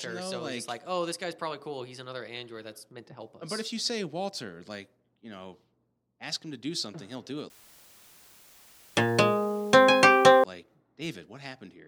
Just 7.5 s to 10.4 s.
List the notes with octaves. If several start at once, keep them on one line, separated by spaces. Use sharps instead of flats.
A#2
G#3
C4
G#5
G4
C4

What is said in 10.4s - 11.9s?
Like, David, what happened here?